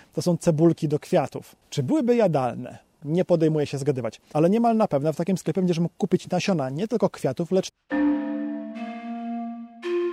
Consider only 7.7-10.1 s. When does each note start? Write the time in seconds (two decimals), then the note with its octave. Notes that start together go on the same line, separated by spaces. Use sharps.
7.90 A3 C4 D4 C5
8.75 A#3
9.83 F4